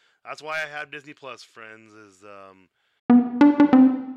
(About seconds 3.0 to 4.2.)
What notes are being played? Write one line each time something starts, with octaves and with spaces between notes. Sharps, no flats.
B3
D4
D4
C4